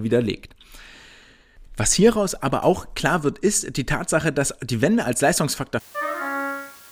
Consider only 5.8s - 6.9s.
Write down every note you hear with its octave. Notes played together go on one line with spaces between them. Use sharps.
D5
D#4
E5
F4
C#4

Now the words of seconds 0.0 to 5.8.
widerlegt. Was hieraus aber auch klar wird, ist die Tatsache, dass die Wende als Leistungsfaktor